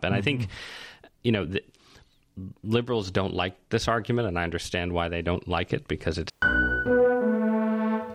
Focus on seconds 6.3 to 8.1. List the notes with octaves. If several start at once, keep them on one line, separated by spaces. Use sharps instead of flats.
B1 F#6
B3 B4
A3